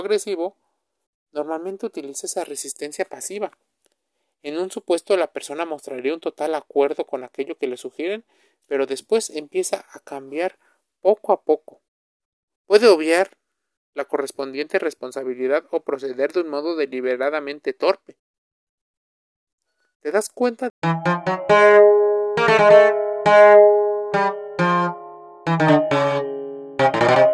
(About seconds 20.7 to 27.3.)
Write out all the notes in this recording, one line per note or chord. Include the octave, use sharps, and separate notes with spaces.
E3
F3
F#3
G#3
A#3
A3
G#3
A3
G#3
G3
F3
E3
D#3
D3
C#3
C3
A2
A#2
B2
C3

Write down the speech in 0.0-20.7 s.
agresivo normalmente utiliza esa resistencia pasiva. En un supuesto la persona mostraría un total acuerdo con aquello que le sugieren, pero después empieza a cambiar poco a poco. Puede obviar la correspondiente responsabilidad o proceder de un modo deliberadamente torpe. ¿Te das cuenta